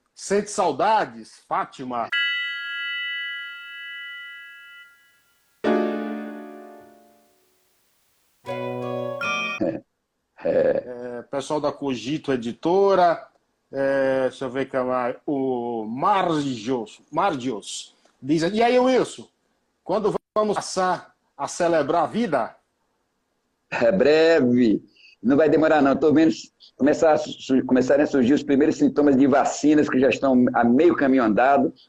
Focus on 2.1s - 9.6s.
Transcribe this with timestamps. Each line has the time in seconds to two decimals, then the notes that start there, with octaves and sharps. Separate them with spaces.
2.12 F6 G#6 B6 E7 F#7
5.64 A3 D4 D#4 F4 F#4 G#4
8.46 B2 F#4 B4 C#5 F5
8.82 C#5 D5
9.21 F3 F#3 A3 D#5 D6 F6 D#7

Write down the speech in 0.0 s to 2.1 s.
Sente saudades, Fátima.